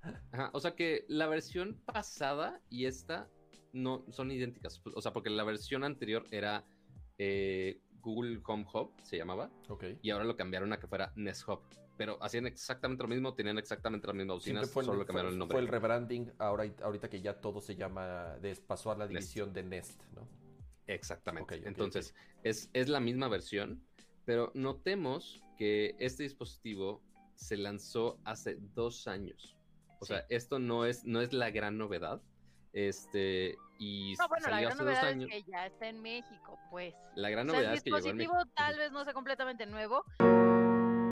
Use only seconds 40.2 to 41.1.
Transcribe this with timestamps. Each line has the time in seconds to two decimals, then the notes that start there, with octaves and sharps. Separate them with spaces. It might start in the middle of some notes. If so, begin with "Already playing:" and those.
Already playing: A#2 F#3 A#4 C#5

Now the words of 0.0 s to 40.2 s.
Ajá, o sea que la versión pasada y esta no son idénticas. O sea, porque la versión anterior era eh, Google Home Hub, se llamaba, Ok. y ahora lo cambiaron a que fuera Nest Hub. Pero hacían exactamente lo mismo, tenían exactamente las mismas fue, solo fue- cambiaron el nombre. fue el rebranding, ahora, ahorita que ya todo se llama, pasó a la Nest. división de Nest, ¿no? Exactamente. Entonces, Es, es la misma versión, pero notemos que este dispositivo se lanzó hace dos años. O sea, esto no es, no es la gran novedad. Este, y No, bueno, la gran hace novedad años. es que ya está en México, pues. La gran O sea, novedad el es que llegó en dispositivo tal vez no sea completamente nuevo,